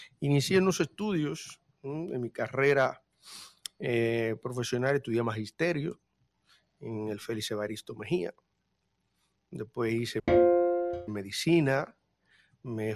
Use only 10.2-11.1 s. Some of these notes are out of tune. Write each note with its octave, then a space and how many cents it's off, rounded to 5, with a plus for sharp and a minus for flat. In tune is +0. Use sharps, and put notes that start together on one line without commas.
F4 +0 C5 +0